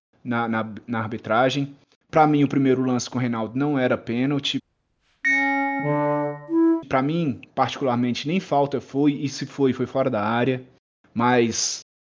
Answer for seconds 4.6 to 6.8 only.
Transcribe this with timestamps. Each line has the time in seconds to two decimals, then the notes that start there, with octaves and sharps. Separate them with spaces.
5.25 C#4 A#6 C#7
5.82 D3
6.49 E4